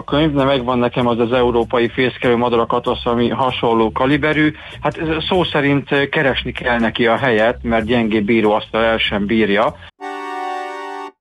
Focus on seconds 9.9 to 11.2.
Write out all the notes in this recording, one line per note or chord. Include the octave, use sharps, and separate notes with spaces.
D4 F#4 G4 F#5 A5 A#5